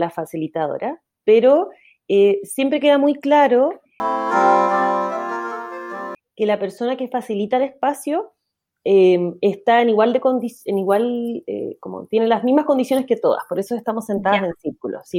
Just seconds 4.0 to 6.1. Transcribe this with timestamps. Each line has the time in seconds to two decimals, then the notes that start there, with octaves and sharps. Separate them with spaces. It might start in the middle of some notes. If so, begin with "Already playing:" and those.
Already playing: A3 C4 E4
4.29 G3 C4 F4 A#4
4.70 G3 C4 F4 D5
5.10 A#3 F4 E5
5.30 A#4
5.44 A#4
5.50 A#3 F4 A4
5.71 C5
5.91 G3 C4 F4 D5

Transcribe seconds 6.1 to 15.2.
que la persona que facilita el espacio em, está en igual de en igual, eh, como tiene las mismas condiciones que todas, por eso estamos sentadas en círculo. Si